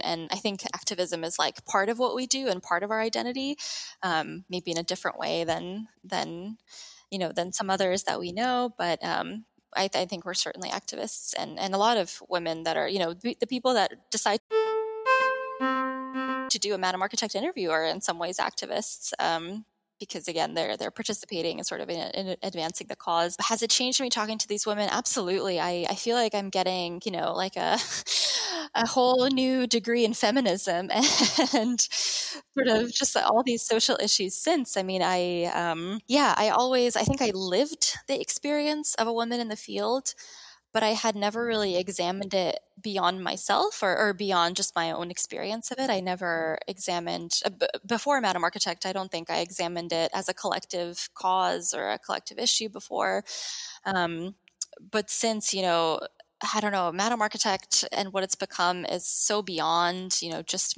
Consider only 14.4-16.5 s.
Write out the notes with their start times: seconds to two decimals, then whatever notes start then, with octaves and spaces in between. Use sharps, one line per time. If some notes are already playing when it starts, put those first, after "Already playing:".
14.51 A4
15.06 C5
15.61 C4
16.15 C4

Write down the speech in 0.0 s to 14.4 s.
and i think activism is like part of what we do and part of our identity um, maybe in a different way than than you know than some others that we know but um, I, I, think we're certainly activists and, and a lot of women that are you know the people that decide